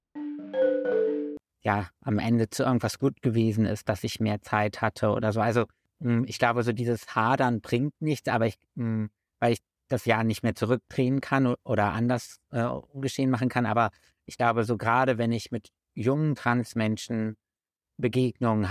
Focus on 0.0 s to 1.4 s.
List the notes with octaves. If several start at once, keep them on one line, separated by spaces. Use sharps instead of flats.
D4
G3
C5
D4 B4
G3 B4
A4
D4